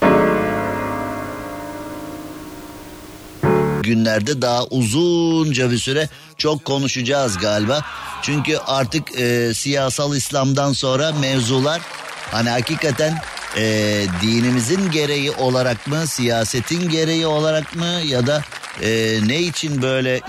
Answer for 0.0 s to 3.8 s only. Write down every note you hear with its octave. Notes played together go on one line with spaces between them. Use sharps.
G#1 G#2 F#3 A3 D4
D2 D3 F#3 A3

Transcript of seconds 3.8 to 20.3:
günlerde daha uzunca bir süre çok konuşacağız galiba. Çünkü artık e, siyasal İslam'dan sonra mevzular hani hakikaten e, dinimizin gereği olarak mı siyasetin gereği olarak mı ya da e, ne için böyle